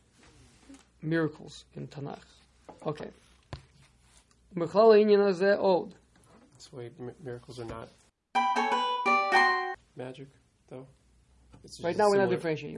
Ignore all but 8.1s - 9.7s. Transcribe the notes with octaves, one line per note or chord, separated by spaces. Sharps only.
G5 B5
A4 C#5 G5 G#5
B4
G4 D5
F#4 G5 A5 C6